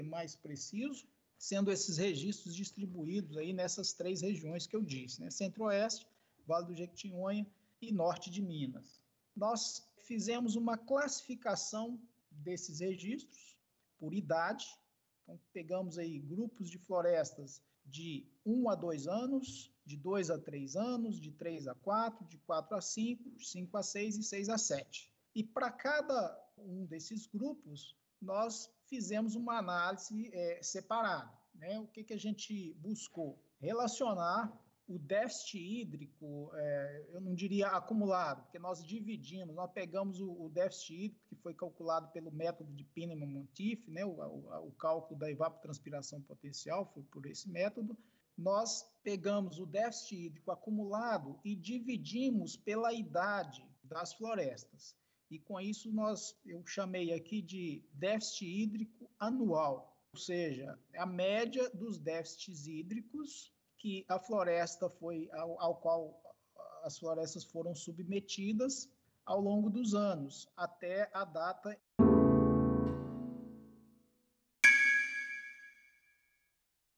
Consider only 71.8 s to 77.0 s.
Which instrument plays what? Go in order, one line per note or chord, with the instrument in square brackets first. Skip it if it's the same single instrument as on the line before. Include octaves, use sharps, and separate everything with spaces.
[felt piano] E2 C#3 G3 A3
[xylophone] G#6 C#7 D7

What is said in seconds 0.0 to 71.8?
mais preciso, sendo esses registros distribuídos aí nessas três regiões que eu disse, né, Centro-Oeste, Vale do Jequitinhonha e Norte de Minas nós fizemos uma classificação desses registros por idade. Então, pegamos aí grupos de florestas de 1 a 2 anos, de 2 a 3 anos, de 3 a 4, de 4 a 5, de 5 a 6 e 6 a 7. E para cada um desses grupos, nós fizemos uma análise é, separada. Né? O que, que a gente buscou? Relacionar o déficit hídrico, é, eu não diria acumulado, porque nós dividimos, nós pegamos o, o déficit hídrico que foi calculado pelo método de Pineman-Montiff, né, o, o, o, cálculo da evapotranspiração potencial foi por esse método, nós pegamos o déficit hídrico acumulado e dividimos pela idade das florestas. E com isso nós eu chamei aqui de déficit hídrico anual, ou seja, a média dos déficits hídricos que a floresta foi ao, ao qual as florestas foram submetidas ao longo dos anos, até a data